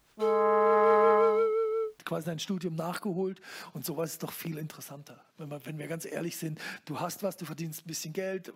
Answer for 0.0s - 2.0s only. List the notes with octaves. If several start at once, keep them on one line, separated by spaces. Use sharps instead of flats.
G#3 A4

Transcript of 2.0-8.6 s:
quasi dein Studium nachgeholt und sowas ist doch viel interessanter. Wenn, man, wenn wir ganz ehrlich sind, du hast was, du verdienst ein bisschen Geld,